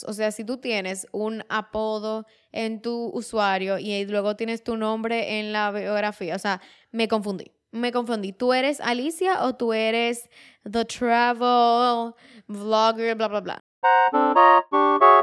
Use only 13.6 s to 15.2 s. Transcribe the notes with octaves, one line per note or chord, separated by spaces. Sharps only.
C5 F#5 A#5
C4 D4 A4
F4 C#5 D#5 A#5
D4 G4 C#6
F#4 G#4 C#5 E5 C#6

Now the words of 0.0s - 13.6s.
O sea, si tú tienes un apodo en tu usuario y luego tienes tu nombre en la biografía, o sea, me confundí. Me confundí. ¿Tú eres Alicia o tú eres The Travel Vlogger, bla, bla, bla?